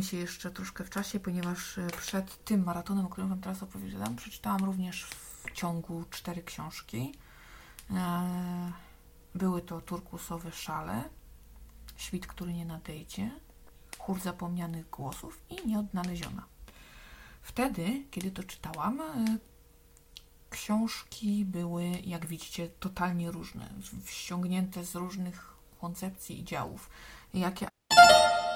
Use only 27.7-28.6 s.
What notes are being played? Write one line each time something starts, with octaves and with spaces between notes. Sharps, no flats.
A5
F5
A5
D#5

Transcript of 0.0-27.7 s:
się jeszcze troszkę w czasie, ponieważ e, przed tym maratonem, o którym Wam teraz opowiedziałam, przeczytałam również w ciągu cztery książki. E, były to turkusowe szale, Świt, który nie nadejdzie, chór zapomnianych głosów i nieodnaleziona. Wtedy, kiedy to czytałam, e, książki były, jak widzicie, totalnie różne, ściągnięte z różnych koncepcji i działów, jakie